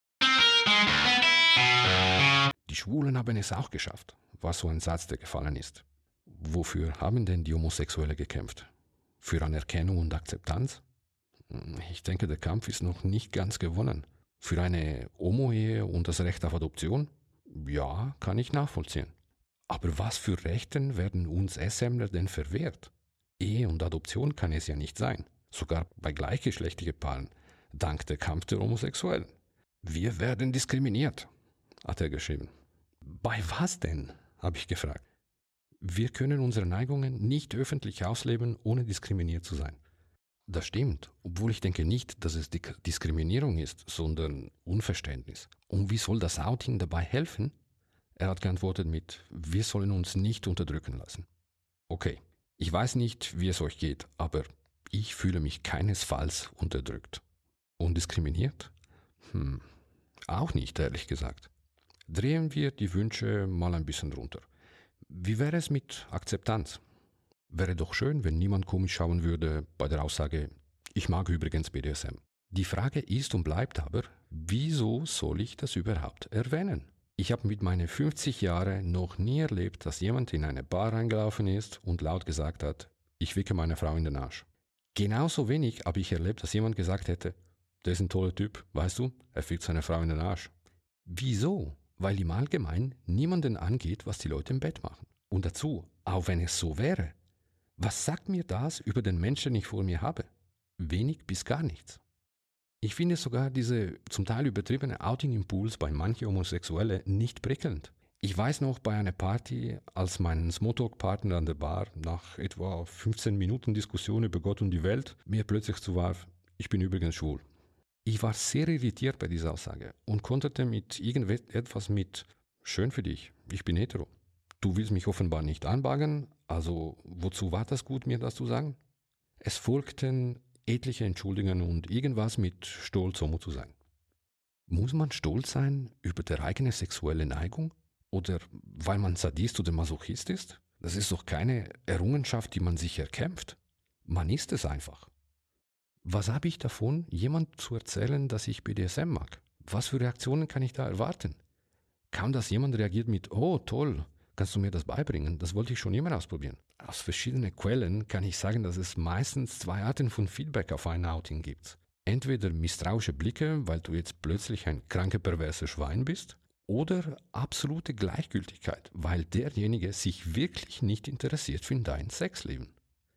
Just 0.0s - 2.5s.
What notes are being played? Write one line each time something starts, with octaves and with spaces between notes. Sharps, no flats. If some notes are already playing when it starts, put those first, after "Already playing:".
C4
A#4
G#3
D2
B3
E4
B2
F#2
C#3